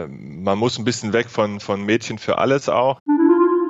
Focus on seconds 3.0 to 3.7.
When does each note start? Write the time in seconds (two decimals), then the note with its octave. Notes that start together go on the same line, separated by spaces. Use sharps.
3.08 D4
3.18 E4
3.29 F4
3.39 F4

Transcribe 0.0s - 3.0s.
äh, man muss ein bisschen weg von, von Mädchen für alles auch,